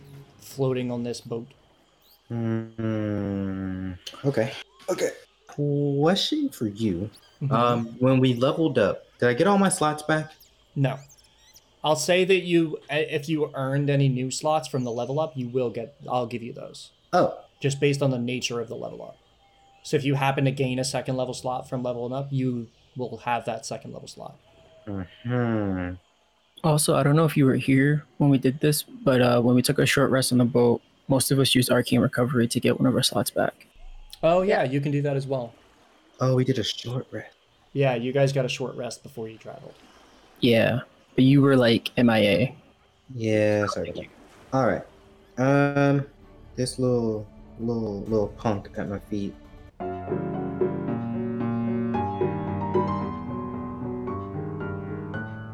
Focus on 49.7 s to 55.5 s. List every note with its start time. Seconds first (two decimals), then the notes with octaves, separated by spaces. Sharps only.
49.80 F#2 F5
50.07 C#3 E3 G3
50.34 F#2 F#5
50.60 C#3 E3 G3
50.88 A#2
51.14 F#3
51.40 A#2
51.67 F#3
51.94 G2 G#5
52.21 D#3 G3
52.47 G2 G#5
52.61 A#5
52.74 D#3 G3 B5
52.87 C6
53.01 E2
53.27 B2 F#3
53.54 E2
53.81 B2 F#3
54.07 G2 C#6
54.34 D#3 G#3
54.60 G2 F6
54.87 D#3 G#3
55.14 A2 F#6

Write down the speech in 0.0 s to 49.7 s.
floating on this boat. Mm, okay. Okay. Question for you. Mhm. Um, when we leveled up, did I get all my slots back? No. I'll say that you, if you earned any new slots from the level up, you will get. I'll give you those, Oh, just based on the nature of the level up. So if you happen to gain a second level slot from leveling up, you will have that second level slot. hmm. Also, I don't know if you were here when we did this, but uh, when we took a short rest on the boat, most of us used arcane recovery to get one of our slots back. Oh yeah, you can do that as well. Oh, we did a short rest. Yeah, you guys got a short rest before you traveled. Yeah, but you were like MIA. Yeah, sorry. about. All right. Um, this little, little, little punk at my feet.